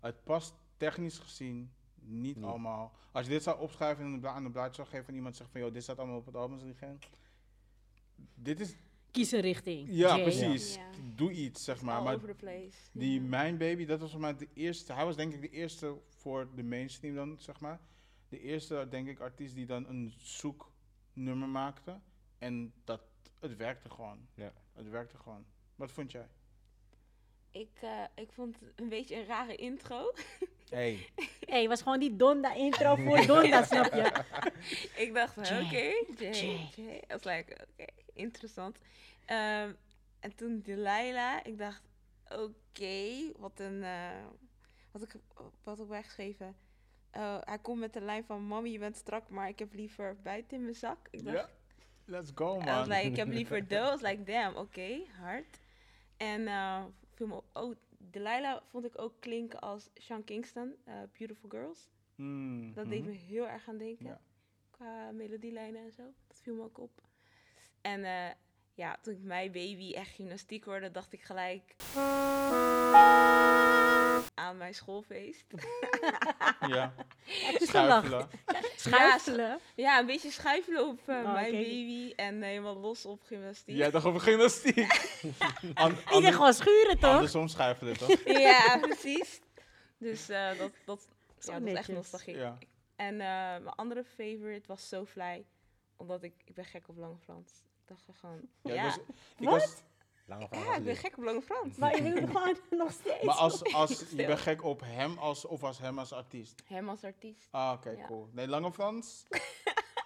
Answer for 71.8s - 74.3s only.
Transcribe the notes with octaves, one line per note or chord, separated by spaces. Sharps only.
C#4
B3 E4
A#4 G#5